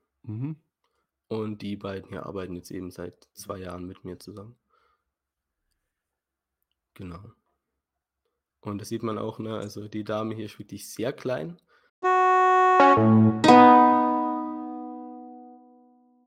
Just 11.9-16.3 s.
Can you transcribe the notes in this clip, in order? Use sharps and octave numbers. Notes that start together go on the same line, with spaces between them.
F#4
C#4
A2
B3 D#4